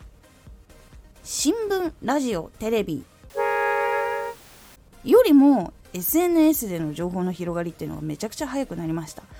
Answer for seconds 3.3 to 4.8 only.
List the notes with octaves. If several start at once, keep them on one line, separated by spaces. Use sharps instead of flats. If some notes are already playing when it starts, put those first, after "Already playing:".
G#4 A#4 C#5